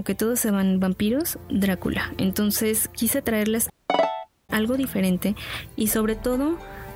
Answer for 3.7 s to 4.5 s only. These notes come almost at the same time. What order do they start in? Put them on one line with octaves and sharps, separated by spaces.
F#5 B5 E5 A5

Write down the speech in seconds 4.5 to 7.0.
algo diferente y sobre todo